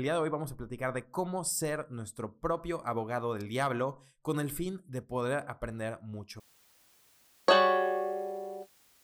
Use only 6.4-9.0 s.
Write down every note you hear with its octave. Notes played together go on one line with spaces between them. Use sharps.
G3 F#4 G#4 C#5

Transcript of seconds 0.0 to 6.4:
día de hoy vamos a platicar de cómo ser nuestro propio abogado del diablo con el fin de poder aprender mucho